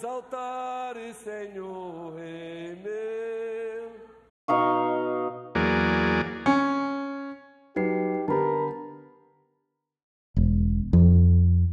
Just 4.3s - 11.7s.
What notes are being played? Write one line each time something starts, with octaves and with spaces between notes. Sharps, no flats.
B2 D#4 F5 C#6
E2 F#3 A#3 G#4 D5
C#4
F#3 D#4 G4 B4 C7
D3 B3 G4 A#4 A5 B5
E1
F2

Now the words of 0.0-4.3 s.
altares, Senhor, Rei meu